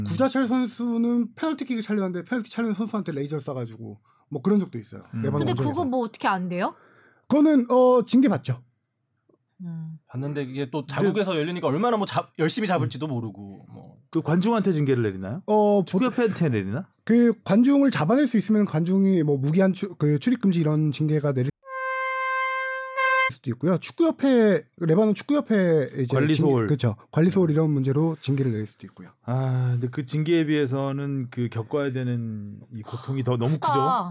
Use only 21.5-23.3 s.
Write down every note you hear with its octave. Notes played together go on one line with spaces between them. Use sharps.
C5
C5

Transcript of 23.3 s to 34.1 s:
수도 있고요. 축구협회 레바논 축구협회 이제 관리소홀. 그렇죠. 관리소홀 이런 문제로 징계를 내릴 수도 있고요. 아, 근데 그 징계에 비해서는 그 겪어야 되는 이 고통이 더 너무 크다.